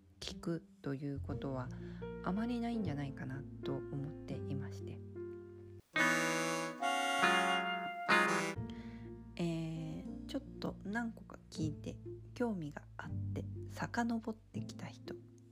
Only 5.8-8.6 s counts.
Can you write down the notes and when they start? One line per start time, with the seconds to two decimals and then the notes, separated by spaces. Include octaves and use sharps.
5.96 E3 B3 D#4 C#5
6.81 C#4 F#4 F5
7.22 F#3 G#3 F4
8.09 F#3 G#3 C4 D#4 F4
8.27 E3 G3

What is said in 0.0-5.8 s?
聞くということはあまりないんじゃないかなと思っていまして、